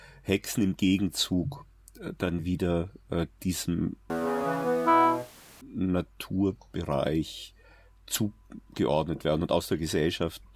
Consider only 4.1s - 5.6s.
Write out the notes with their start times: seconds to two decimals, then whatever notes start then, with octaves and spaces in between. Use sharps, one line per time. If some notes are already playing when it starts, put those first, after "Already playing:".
Already playing: E2
4.21 C#3
4.43 E3
4.64 B3
4.87 B2 E4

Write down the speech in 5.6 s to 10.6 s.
Naturbereich zugeordnet werden und aus der Gesellschaft